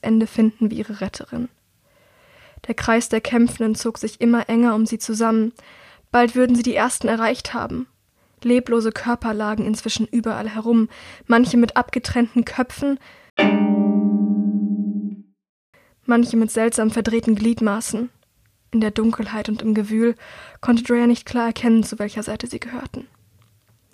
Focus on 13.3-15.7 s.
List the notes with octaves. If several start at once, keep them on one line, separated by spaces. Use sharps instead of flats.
G3 G#3 D4 D#4 G4 D5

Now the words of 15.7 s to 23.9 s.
manche mit seltsam verdrehten Gliedmaßen. In der Dunkelheit und im Gewühl konnte Drea nicht klar erkennen, zu welcher Seite sie gehörten.